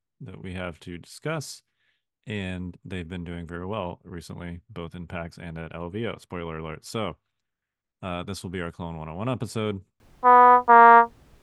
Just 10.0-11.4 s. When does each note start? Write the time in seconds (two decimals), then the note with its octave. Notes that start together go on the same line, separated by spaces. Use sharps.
10.25 B3
10.69 A#3